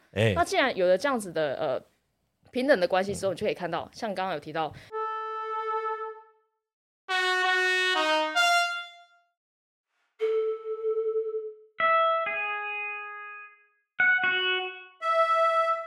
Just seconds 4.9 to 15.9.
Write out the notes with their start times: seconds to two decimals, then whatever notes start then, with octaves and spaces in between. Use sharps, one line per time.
4.93 A4
7.10 F#4
7.44 F#4
7.96 D#4
8.36 F5
10.19 A4
11.80 E5
12.26 G#4
14.00 F#5
14.24 F#4
15.02 E5